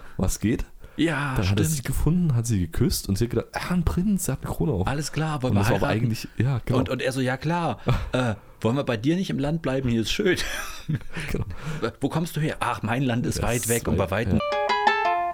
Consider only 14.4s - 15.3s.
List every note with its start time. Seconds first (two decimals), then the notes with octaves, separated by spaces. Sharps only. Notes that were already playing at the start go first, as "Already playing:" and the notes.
Already playing: D5
14.52 G#4
14.69 G#4 B5
14.87 A4 A5
15.05 F4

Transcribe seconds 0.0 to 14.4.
was geht? Ja, Dann hat er stimmt. sie gefunden, hat sie geküsst und sie hat gedacht: Ah, ein Prinz, der hat eine Krone auf. Alles klar, wollen das war aber eigentlich, ja, genau. Und, und er so, ja klar, äh, wollen wir bei dir nicht im Land bleiben? Hier ist schön. genau. Wo kommst du her? Ach, mein Land ist Das weit ist weg und bei weit, weitem ja.